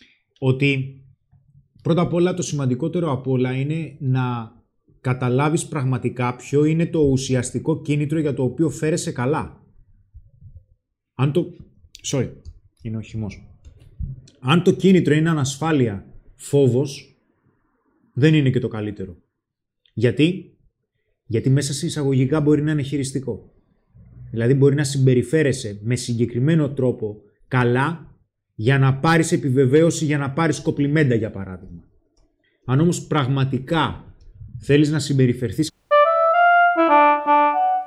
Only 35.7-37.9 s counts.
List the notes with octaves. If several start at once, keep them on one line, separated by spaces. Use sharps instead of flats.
D5
E5
F5
E4
D4
D4
F#5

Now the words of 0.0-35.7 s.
ότι πρώτα απ' όλα το σημαντικότερο απ' όλα είναι να καταλάβεις πραγματικά ποιο είναι το ουσιαστικό κίνητρο για το οποίο φέρεσαι καλά. Αν το... Sorry, είναι ο χυμός. Αν το κίνητρο είναι ανασφάλεια, φόβος, δεν είναι και το καλύτερο. Γιατί; Γιατί μέσα σε εισαγωγικά μπορεί να είναι χειριστικό. Δηλαδή μπορεί να συμπεριφέρεσαι με συγκεκριμένο τρόπο καλά για να πάρεις επιβεβαίωση, για να πάρεις κοπλιμέντα για παράδειγμα. Αν όμως πραγματικά θέλεις να συμπεριφερθείς